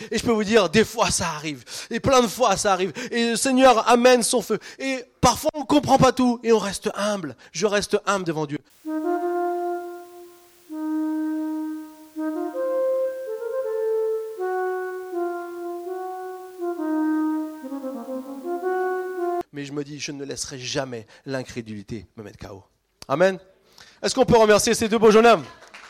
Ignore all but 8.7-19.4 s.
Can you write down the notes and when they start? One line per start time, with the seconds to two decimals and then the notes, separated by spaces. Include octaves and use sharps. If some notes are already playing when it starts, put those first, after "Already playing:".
8.85 D#4
9.03 F4
9.21 F4
10.69 D#4
12.16 D#4
12.35 F4
12.53 C5
13.27 A4
13.39 A#4
13.52 C5
13.64 A4
14.38 F#4
15.12 F4
15.85 F#4
16.59 F4
16.77 D#4
17.62 C4
17.69 C#4
17.81 C4
17.93 A#3
18.06 C4
18.25 C#4
18.43 F4
18.62 F#4
19.16 F4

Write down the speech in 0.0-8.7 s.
Et je peux vous dire, des fois, ça arrive. Et plein de fois, ça arrive. Et le Seigneur amène son feu. Et parfois, on comprend pas tout. Et on reste humble. Je reste humble devant Dieu.